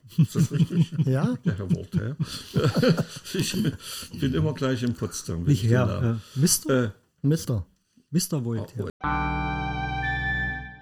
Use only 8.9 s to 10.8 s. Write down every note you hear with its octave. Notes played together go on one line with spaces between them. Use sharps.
B1 D3 G5
A6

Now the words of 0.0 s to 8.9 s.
Ist das richtig? Ja? Der Herr Voltaire. ich bin immer gleich in Potsdam. Nicht ich den her. Namen- Äh, Mr. Äh, Mister. Mr. Oh, Voltaire.